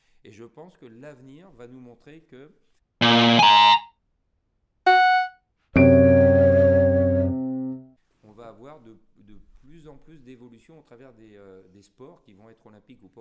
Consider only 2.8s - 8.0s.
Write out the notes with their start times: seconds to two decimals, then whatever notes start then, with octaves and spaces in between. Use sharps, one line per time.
3.02 A#2
3.39 G#5 A#5
4.86 F#5
5.76 F#2 C3 C#5 D7